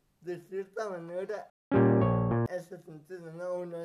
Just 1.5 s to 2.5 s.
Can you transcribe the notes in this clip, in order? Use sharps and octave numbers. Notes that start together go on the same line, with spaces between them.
A#2 G3 C#4
A#1 C#5
A#2